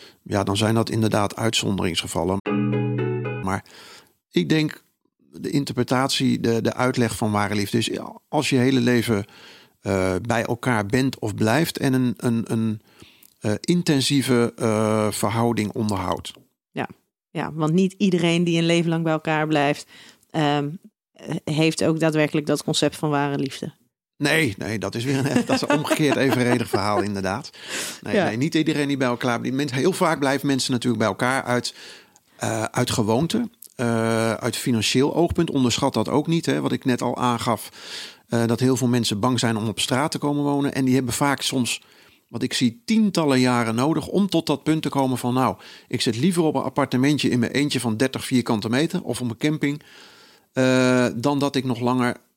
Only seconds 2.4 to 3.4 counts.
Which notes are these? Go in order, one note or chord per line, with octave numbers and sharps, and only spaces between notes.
B2 G#3 D4 G#4 B4
G#4 B4
F#4 A4
G#4 B4